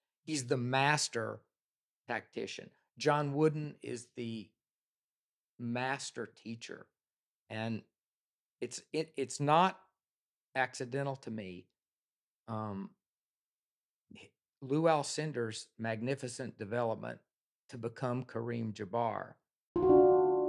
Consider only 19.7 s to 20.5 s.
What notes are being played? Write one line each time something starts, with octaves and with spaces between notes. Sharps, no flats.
F4
F#4
D4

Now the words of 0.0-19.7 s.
He's the master tactician. John Wooden is the master teacher and it's it it's not accidental to me um Lou Alcindor's magnificent development to become Kareem Jabbar